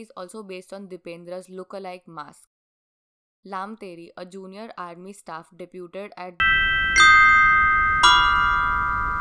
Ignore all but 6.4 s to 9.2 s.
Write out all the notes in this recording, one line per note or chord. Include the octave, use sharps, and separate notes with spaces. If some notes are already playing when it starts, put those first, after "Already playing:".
Already playing: E6 G6 B6 E7 G7
D#6 G6 C7
B5 D6 F6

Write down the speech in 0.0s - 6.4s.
is also based on Dipendra's look-alike mask. Lamteri, a junior army staff deputed at